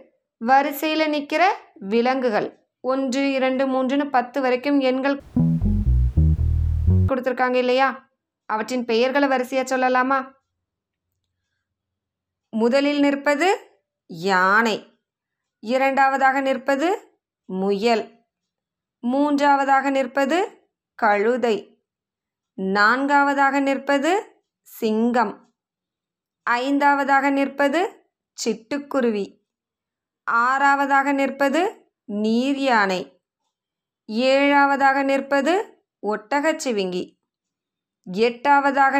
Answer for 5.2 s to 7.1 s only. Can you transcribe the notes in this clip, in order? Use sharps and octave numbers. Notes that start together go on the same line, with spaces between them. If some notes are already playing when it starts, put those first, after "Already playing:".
E3 B3
F#1 G#3
B1
D#2 D#3
D#1
F#2 F#3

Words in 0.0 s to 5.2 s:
வரிசையில் நிற்கிற விலங்குகள். ஒன்று இரண்டு மூன்றுன்னு பத்து வரைக்கும் எண்கள்